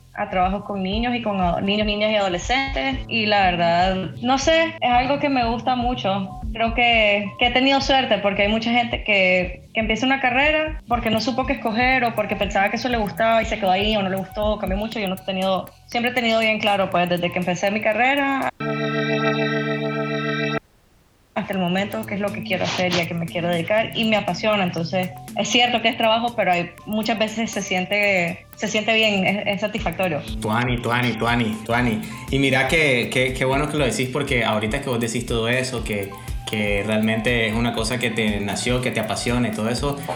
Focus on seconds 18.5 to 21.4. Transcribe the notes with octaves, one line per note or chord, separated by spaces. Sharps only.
D3 A3 E5 G5 E6 A#6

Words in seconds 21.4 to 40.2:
hasta el momento, qué es lo que quiero hacer y a qué me quiero dedicar y me apasiona. Entonces, es cierto que es trabajo, pero hay, muchas veces se siente, se siente bien, es, es satisfactorio. Tuani, Tuani, Tuani, Tuani. Y mira que, que, que bueno que lo decís porque ahorita que vos decís todo eso, que, que realmente es una cosa que te nació, que te apasiona y todo eso,